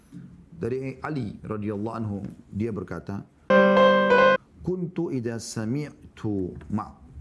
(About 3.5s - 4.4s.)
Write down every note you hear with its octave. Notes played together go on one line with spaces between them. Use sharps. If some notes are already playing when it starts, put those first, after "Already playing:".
Already playing: G3 C5
C5
B4
C5